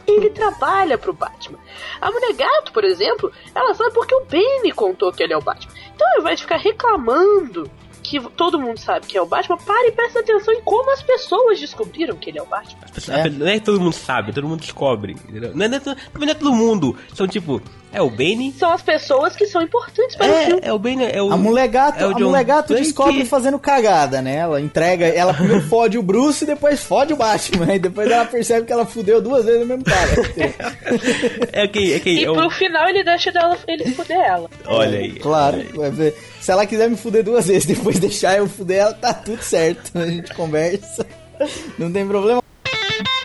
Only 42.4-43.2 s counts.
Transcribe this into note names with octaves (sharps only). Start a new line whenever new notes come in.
C5
A4
G4
A4
C5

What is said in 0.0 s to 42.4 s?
ele trabalha pro Batman. A Mulher Gato, por exemplo, ela sabe porque o Benny contou que ele é o Batman. Então, ao invés de ficar reclamando que todo mundo sabe que é o Batman, pare e preste atenção em como as pessoas descobriram que ele é o Batman. Pessoas- Não é todo mundo sabe, todo mundo descobre. Não é, não é não é todo mundo. São tipo, é o Bane. São as pessoas que são importantes para o filme. É, é o Bane, é o. A mulher gato, é o a John mulher gato Blake. descobre fazendo cagada, né? Ela entrega, ela primeiro fode o Bruce e depois fode o Batman. E depois ela percebe que ela fudeu duas vezes o mesmo cara. É quem, é quem. E é o- pro final ele deixa dela, ele fuder ela. Olha aí. Claro, vai ver. se ela quiser me fuder duas vezes, depois deixar eu fuder ela, tá tudo certo. A gente conversa. Não tem problema